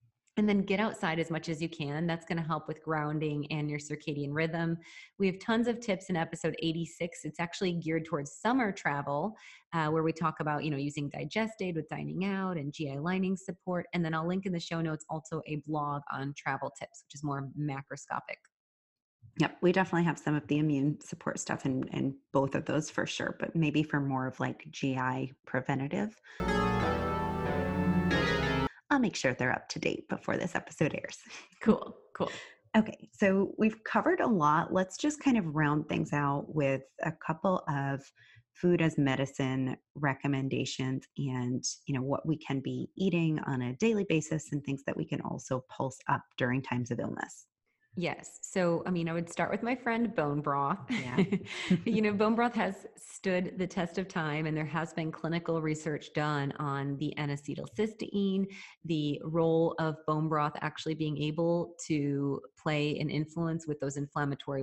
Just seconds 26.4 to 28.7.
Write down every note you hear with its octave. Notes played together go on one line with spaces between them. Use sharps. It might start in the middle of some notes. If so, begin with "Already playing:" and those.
Already playing: A#1 A#2 F#3 A4
G#4
E2 B2 G3 A4
F2 D3 F#3
C#2 C3 E3 G#4 A#4
B4
G#4 A#4
A4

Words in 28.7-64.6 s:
I'll make sure they're up to date before this episode airs. Cool, cool. Okay, so we've covered a lot. Let's just kind of round things out with a couple of food as medicine recommendations and you know what we can be eating on a daily basis and things that we can also pulse up during times of illness. Yes. So, I mean, I would start with my friend bone broth. Yeah. you know, bone broth has stood the test of time, and there has been clinical research done on the N acetylcysteine, the role of bone broth actually being able to play an influence with those inflammatory